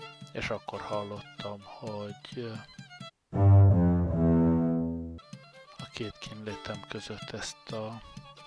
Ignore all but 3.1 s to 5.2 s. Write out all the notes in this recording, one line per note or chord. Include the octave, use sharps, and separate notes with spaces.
G2
F2
E2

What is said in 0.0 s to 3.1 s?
és akkor hallottam, hogy